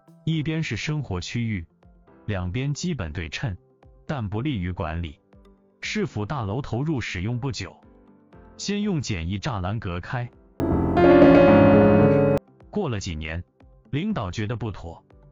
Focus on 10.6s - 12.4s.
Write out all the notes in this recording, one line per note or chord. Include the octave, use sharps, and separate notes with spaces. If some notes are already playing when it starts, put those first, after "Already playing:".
Already playing: F1 F2 C#3 E4
F1
F3 F4
C#4
D4
A1 C#4
C#4
G#2
G#3
D3